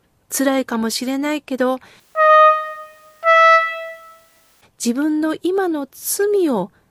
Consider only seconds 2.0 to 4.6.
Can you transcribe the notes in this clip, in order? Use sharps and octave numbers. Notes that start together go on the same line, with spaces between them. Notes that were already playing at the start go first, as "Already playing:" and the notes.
D#5
E5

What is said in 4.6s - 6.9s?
自分の今の罪を